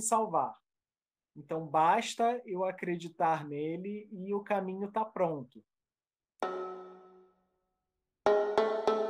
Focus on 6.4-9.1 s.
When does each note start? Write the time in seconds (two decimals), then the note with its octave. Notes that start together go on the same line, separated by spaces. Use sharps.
6.42 F#3
8.26 G#3
8.57 A3
8.87 A3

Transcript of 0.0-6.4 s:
salvar. Então, basta eu acreditar nele e o caminho está pronto.